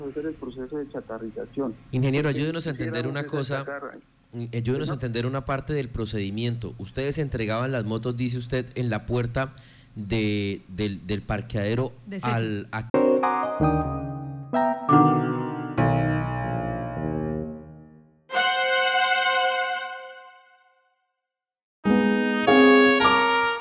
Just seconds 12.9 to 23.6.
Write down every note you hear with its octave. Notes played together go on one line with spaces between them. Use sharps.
C4 D4 F#4 A#4 C5 C#5
F#5 G#5 A#5 C6 D6 D#6
D#5
D2 D#3 D4 G5 D#6
C#3
B3 E5 G5 A#5
B2 D3 D#3 F#5 D6
B1 D#3
A#1
D#2
C5 F#5
G#3 B3 D#4
C4 G#4 C#5 F5
A#4 A5 A#5 D6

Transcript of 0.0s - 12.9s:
a hacer el proceso de chatarrización. Ingeniero, ayúdenos a entender una cosa, mm, ayúdenos a entender una parte del procedimiento. Ustedes entregaban las motos, dice usted, en la puerta de, del, del, parqueadero al, a